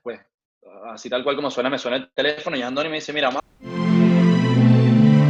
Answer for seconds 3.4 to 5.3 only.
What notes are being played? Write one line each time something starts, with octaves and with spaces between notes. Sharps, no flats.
C3 F3 A3 C4 C6
B5
B2 A3 C4
A5
D3 A3 C4 B5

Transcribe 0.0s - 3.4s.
pues así tal cual como suena, me suena el teléfono y Andoni me dice, mira, vamos